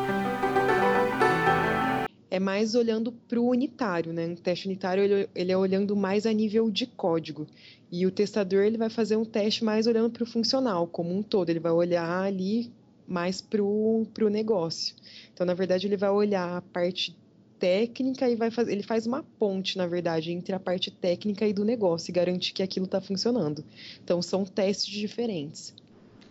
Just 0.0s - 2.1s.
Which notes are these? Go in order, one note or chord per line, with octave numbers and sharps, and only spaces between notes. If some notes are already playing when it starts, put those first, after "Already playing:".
Already playing: C3 G4
G3
B3
C3 G4
G4
C3
F#4 A4
G3 G4 B4
A3 G4 B4
C3
F#4 A4
E3
E2 G4
A3
C3